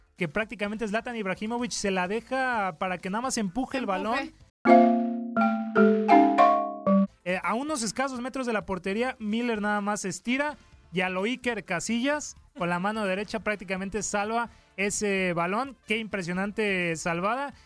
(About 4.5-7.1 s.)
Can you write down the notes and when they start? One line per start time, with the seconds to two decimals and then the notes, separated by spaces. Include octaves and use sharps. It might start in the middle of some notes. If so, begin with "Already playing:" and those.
4.65 A#3 C4 F4 C5 E5 F5
5.37 A3 G5
5.76 G#3 G4 A4
6.08 C#4 D#4 G4 F5 G5 G#5
6.38 C#5 D#5 F5 F#5 C6 C#6
6.87 G3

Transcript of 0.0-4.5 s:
que prácticamente Zlatan Ibrahimovic se la deja para que nada más empuje el balón